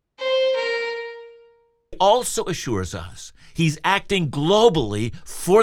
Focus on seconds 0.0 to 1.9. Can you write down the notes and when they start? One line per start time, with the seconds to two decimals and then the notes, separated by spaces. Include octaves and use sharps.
0.19 C5
0.55 A#4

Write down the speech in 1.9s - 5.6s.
also assures us he's acting globally for